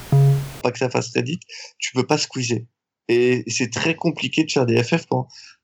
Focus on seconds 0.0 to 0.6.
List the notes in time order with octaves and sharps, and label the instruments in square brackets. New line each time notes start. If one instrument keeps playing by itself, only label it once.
[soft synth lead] C#3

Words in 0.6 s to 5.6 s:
pas que ça fasse très vite, tu peux pas squeezer. Et c'est très compliqué de faire des FF quand,